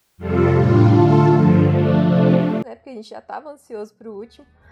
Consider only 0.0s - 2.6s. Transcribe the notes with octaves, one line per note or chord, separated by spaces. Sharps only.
F2 C3 G3 F4 A4
A2 G3 D4 F4
D3 A3 F4 A4
G2 D3 F3
F3 A3 D4
C3 F3 A3 D4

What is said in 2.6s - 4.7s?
né? Porque a gente já tava ansioso pro último.